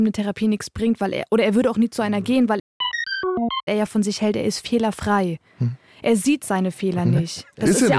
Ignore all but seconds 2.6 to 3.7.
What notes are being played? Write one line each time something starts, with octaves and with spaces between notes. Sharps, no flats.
B5
A#6
G6
F#4
A#3
C6